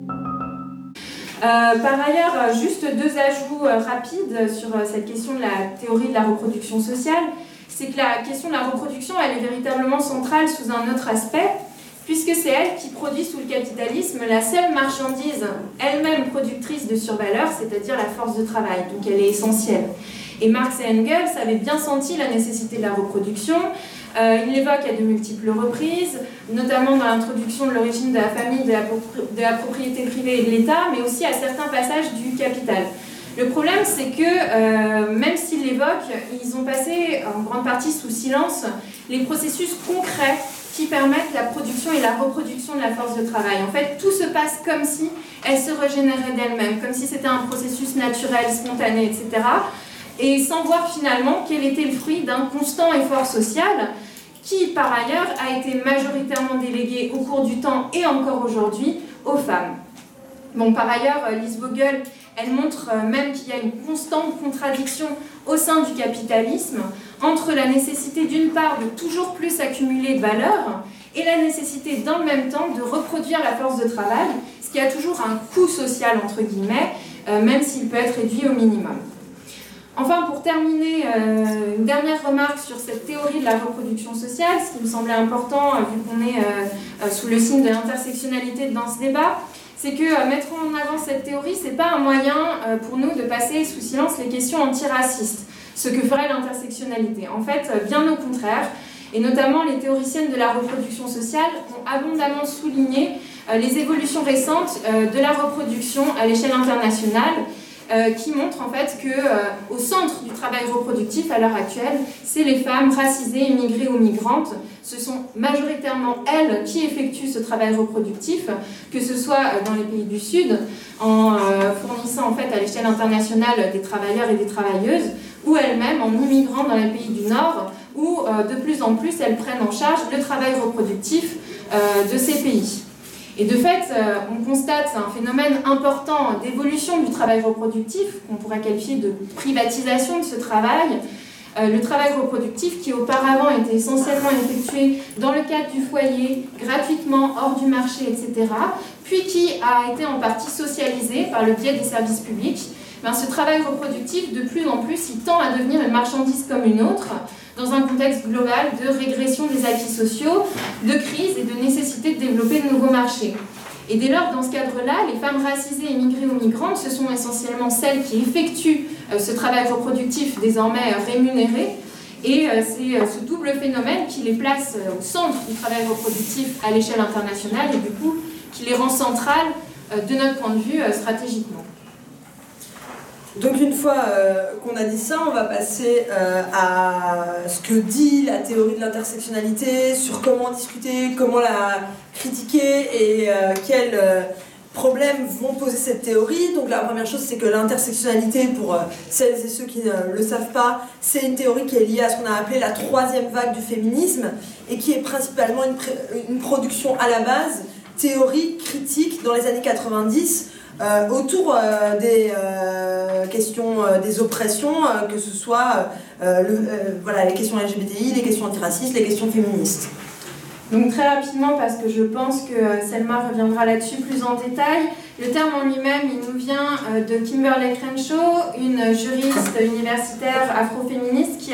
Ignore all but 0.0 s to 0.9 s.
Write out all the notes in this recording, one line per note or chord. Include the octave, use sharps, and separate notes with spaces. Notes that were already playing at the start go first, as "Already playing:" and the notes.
Already playing: C#3 F#3 C4
E6
D#6
E6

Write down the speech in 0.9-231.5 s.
Euh, par ailleurs, juste deux ajouts rapides sur cette question de la théorie de la reproduction sociale c'est que la question de la reproduction, elle est véritablement centrale sous un autre aspect, puisque c'est elle qui produit sous le capitalisme la seule marchandise elle-même productrice de survaleur, c'est-à-dire la force de travail. Donc elle est essentielle. Et Marx et Engels avaient bien senti la nécessité de la reproduction. Euh, il l'évoque à de multiples reprises, notamment dans l'introduction de l'origine de la famille, de la, propriété privée et de l'État, mais aussi à certains passages du Capital. Le problème, c'est que euh, même s'ils l'évoquent, ils ont passé en grande partie sous silence les processus concrets qui permettent la production et la reproduction de la force de travail. En fait, tout se passe comme si elle se régénérait d'elle-même, comme si c'était un processus naturel, spontané, etc. Et sans voir finalement quel était le fruit d'un constant effort social qui, par ailleurs, a été majoritairement délégué au cours du temps et encore aujourd'hui aux femmes. Bon, par ailleurs, Lise Vogel elle montre euh, même qu'il y a une constante contradiction au sein du capitalisme entre la nécessité d'une part de toujours plus accumuler de valeur et la nécessité dans le même temps de reproduire la force de travail, ce qui a toujours un coût social entre guillemets, euh, même s'il peut être réduit au minimum. Enfin, pour terminer, euh, une dernière remarque sur cette théorie de la reproduction sociale, ce qui me semblait important vu qu'on est sous le signe de l'intersectionnalité dans ce débat, c'est que euh, mettre en avant cette théorie, c'est pas un moyen euh, pour nous de passer sous silence les questions antiracistes, ce que ferait l'intersectionnalité. En fait, euh, bien au contraire, et notamment les théoriciennes de la reproduction sociale ont abondamment souligné les évolutions récentes de la reproduction à l'échelle internationale euh, qui montre en fait que euh, au centre du travail reproductif à l'heure actuelle, c'est les femmes racisées, immigrées ou migrantes. Ce sont majoritairement elles qui effectuent ce travail reproductif, que ce soit euh, dans les pays du Sud, en fournissant en fait à l'échelle internationale des travailleurs et des travailleuses, ou elles-mêmes en immigrant dans les pays du Nord, où de plus en plus elles prennent en charge le travail reproductif de ces pays. Et de fait, euh, on constate un phénomène important d'évolution du travail reproductif, qu'on pourrait qualifier de privatisation de ce travail. Euh, le travail reproductif qui auparavant était essentiellement effectué dans le cadre du foyer, gratuitement, hors du marché, etc., puis qui a été en partie socialisé par le biais des services publics, ben, ce travail reproductif, de plus en plus, il tend à devenir une marchandise comme une autre, dans un contexte global de régression des acquis sociaux, de crise et de nécessité de développer de nouveaux marchés. Et dès lors, dans ce cadre-là, les femmes racisées, immigrées ou migrantes, ce sont essentiellement celles qui effectuent euh, ce travail reproductif désormais euh, rémunéré. Et euh, c'est ce double phénomène qui les place au centre du travail reproductif à l'échelle internationale et du coup qui les rend centrales de notre point de vue stratégiquement. Donc une fois euh, qu'on a dit ça, on va passer euh, à ce que dit la théorie de l'intersectionnalité, sur comment discuter, comment la critiquer et euh, quels problèmes vont poser cette théorie. Donc la première chose, c'est que l'intersectionnalité, pour celles et ceux qui ne le savent pas, c'est une théorie qui est liée à ce qu'on a appelé la troisième vague du féminisme et qui est principalement une, une production à la base théorique, critique dans les années 90 euh, autour euh, des euh, questions des oppressions, que ce soit voilà, les questions LGBTI, les questions antiracistes, les questions féministes. Donc très rapidement, parce que je pense que Selma reviendra là-dessus plus en détail, le terme en lui-même, il nous vient de Kimberly Crenshaw, une juriste universitaire afroféministe qui